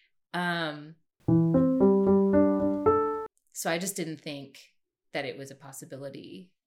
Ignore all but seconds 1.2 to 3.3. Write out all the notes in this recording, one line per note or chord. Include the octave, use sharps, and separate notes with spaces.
E3
C4
G3
G3
D4
D4
A4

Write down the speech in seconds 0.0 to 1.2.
Um,